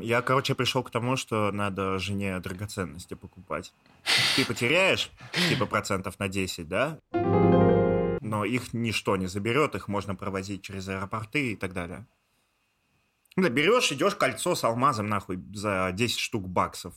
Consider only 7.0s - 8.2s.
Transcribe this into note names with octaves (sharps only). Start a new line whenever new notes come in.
G#1 G2 F3 C4 F4
G4
G#4
F4
C5
A#4
C5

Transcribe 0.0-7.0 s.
Я, короче, пришел к тому, что надо жене драгоценности покупать. Ты потеряешь, типа, процентов на 10, да?